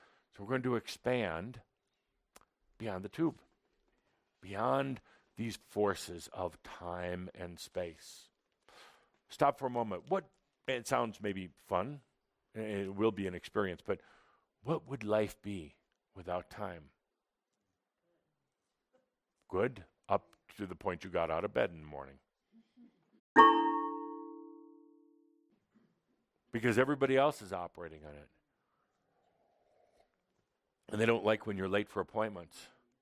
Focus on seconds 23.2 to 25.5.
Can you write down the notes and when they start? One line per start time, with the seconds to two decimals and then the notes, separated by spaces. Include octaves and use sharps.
23.36 D4 E4 A4 A#5 C#6